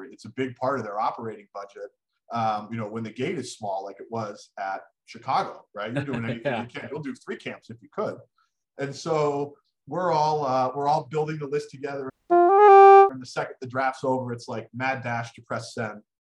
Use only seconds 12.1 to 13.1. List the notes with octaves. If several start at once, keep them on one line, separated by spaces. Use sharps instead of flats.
F4
G4
G#4
G4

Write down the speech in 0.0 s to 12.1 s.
It's a big part of their operating budget. Um, you know, when the gate is small, like it was at Chicago, right? You're doing anything yeah. you can. You'll do three camps if you could. And so we're all uh, we're all building the list together.